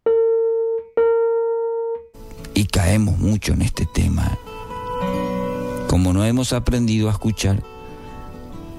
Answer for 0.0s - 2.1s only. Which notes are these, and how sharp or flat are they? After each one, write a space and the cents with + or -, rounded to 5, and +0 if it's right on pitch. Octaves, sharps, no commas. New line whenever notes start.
A#4 -45
A#4 -25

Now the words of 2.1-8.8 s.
y caemos mucho en este tema. Como no hemos aprendido a escuchar,